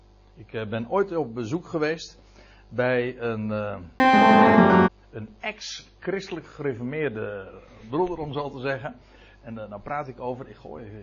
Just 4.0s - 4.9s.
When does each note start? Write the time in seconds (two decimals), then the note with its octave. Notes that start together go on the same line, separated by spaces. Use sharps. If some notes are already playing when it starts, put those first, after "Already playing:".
Already playing: C4
4.13 G#3
4.21 A3
4.31 G#3
4.38 A3
4.46 G#3 A#3
4.58 G3
4.70 F#3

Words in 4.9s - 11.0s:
een ex-christelijk gereformeerde broeder, om zo te zeggen. En uh, nou praat ik over, ik, gooi,